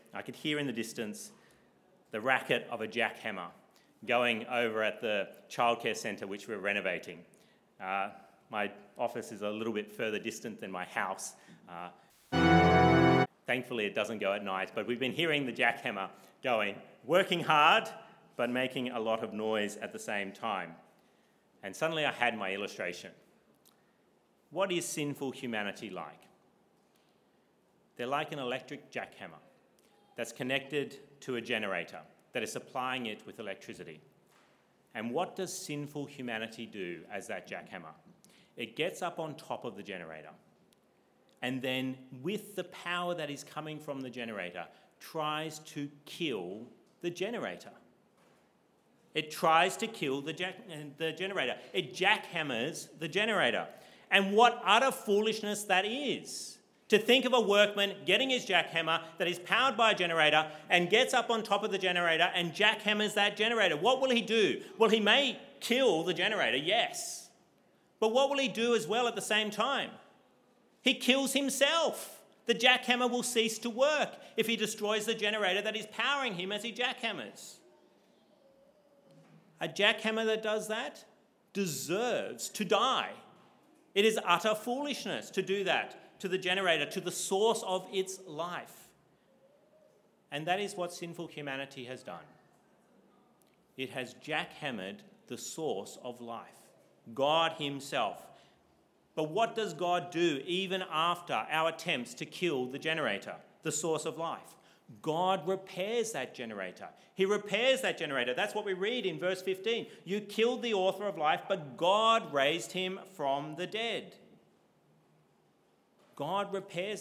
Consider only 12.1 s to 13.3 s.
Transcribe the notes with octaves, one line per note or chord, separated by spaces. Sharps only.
F2 C3 E3 F#5